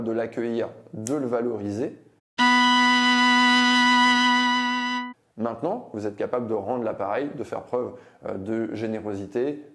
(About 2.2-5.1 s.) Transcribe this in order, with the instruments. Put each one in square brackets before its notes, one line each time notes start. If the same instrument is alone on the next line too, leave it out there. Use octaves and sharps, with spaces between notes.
[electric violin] B3 B5